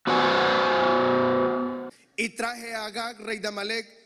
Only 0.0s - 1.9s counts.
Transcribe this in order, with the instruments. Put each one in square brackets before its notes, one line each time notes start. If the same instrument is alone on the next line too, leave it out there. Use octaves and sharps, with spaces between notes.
[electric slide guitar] B3 F#4 B4 C5 F#5 G#5